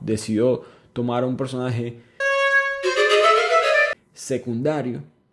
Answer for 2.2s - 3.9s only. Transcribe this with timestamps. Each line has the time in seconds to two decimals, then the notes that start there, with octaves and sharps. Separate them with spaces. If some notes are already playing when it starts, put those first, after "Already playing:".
Already playing: C#5
2.83 F#4 C5
2.96 G#4 D5
3.09 G#4 D#5
3.23 A4 E5
3.36 A#4 F5
3.48 B4 E5
3.62 C#5 D#5
3.72 D5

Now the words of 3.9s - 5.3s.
secundario,